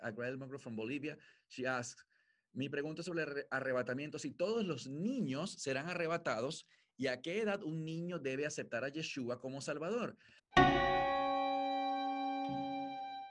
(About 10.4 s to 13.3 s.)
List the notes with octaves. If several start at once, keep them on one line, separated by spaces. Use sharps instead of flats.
C#4 F#4 G5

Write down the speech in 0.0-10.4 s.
Aglael Mogro from Bolivia. She asks, mi pregunta sobre arre- arrebatamiento, si todos los niños serán arrebatados y a qué edad un niño debe aceptar a Yeshua como Salvador.